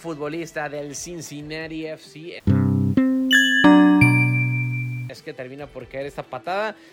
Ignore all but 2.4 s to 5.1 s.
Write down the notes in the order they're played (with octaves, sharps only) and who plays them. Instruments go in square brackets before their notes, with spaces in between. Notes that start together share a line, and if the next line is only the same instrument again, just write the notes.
[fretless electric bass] G2 C3
C4
[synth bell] G#6 A6 F#7
F#3 D4 A#5
[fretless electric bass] B2 [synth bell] D7